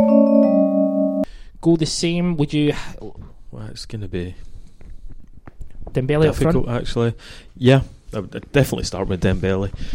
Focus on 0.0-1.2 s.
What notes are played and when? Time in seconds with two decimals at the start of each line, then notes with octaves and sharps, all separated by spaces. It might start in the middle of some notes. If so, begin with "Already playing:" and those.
Already playing: A3 C#5 D5
0.08 C#4 D#5
0.27 D#5
0.35 D5
0.43 G3 D#5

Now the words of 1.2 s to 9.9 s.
go the same? Would you Well, it's going to be Dembele up difficult, front? actually. Yeah, I would definitely start with Dembele.